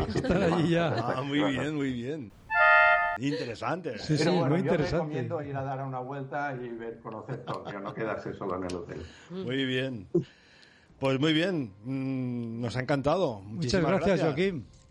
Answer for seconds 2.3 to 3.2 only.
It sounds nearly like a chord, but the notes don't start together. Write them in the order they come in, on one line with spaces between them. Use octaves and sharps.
A5 F5 D#5